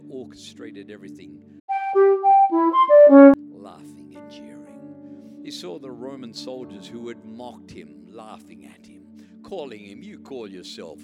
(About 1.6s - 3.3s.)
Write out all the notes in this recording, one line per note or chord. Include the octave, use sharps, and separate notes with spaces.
G5
G4
G5
E4
C6
D5
C#4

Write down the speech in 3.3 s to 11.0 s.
laughing and jeering. He saw the Roman soldiers who had mocked him, laughing at him, calling him, You call yourself